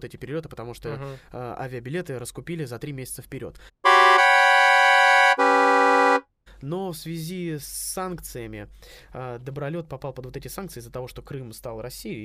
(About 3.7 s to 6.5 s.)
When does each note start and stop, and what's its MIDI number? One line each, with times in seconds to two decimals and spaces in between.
3.85 4.17 66
3.85 4.17 67
3.85 4.17 73
3.85 4.17 83
3.85 4.17 84
3.85 4.17 86
4.17 5.32 73
4.17 5.32 78
4.17 5.32 79
4.17 5.32 83
5.38 6.16 61
5.38 6.16 67
5.38 6.16 71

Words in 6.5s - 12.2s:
Но в связи с санкциями Добролет попал под вот эти санкции из-за того, что Крым стал Россией,